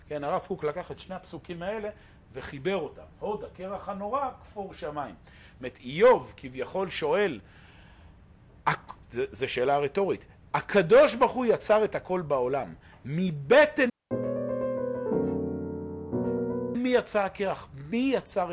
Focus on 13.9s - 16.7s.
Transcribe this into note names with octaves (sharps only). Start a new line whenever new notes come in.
B2 G#3 B3 C5
C#5
D5
C5
C5
B4
B4
A4
F2 D3 F#3 A3 A#4
B2 F#3 A#3 B4
A#4
A#4
B4